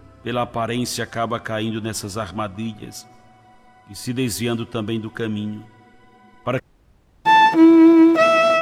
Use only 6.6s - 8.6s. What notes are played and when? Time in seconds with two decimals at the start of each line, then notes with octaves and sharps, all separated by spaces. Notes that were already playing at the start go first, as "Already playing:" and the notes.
7.26 A5
7.57 E4
8.18 E5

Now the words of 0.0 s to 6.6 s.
pela aparência acaba caindo nessas armadilhas e se desviando também do caminho. Para